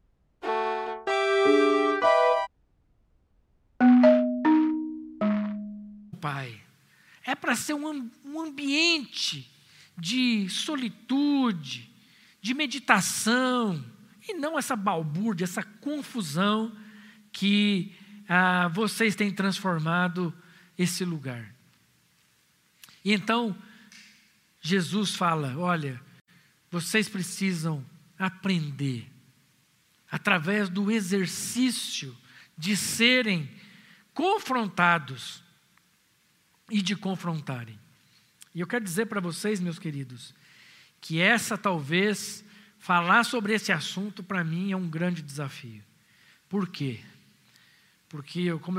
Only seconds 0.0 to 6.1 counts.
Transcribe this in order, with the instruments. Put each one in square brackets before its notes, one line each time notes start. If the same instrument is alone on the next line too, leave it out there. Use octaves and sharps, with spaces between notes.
[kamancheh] A3 F#4
[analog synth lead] G4 [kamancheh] E5 D6
[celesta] D4 G#4
[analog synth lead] B4 [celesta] D#5 E5 D6 [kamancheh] G5 B5
[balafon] B3
D#5
D#4
G#3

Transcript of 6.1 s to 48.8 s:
Pai. É para ser um, um ambiente de solitude, de meditação, e não essa balbúrdia, essa confusão que ah, vocês têm transformado esse lugar. E então, Jesus fala: olha, vocês precisam aprender, através do exercício de serem confrontados e de confrontarem. E eu quero dizer para vocês, meus queridos, que essa talvez, falar sobre esse assunto para mim é um grande desafio. Por quê? Porque, como